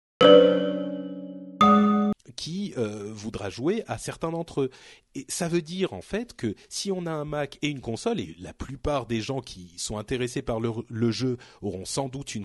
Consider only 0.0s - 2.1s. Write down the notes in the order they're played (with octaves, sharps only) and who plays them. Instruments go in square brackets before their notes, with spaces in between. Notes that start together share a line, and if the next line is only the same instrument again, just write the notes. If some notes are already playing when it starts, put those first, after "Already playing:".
[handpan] F#3 C#4 D4 [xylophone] B4 C5 D5
[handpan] G#3 D5 F#5 [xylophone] D#6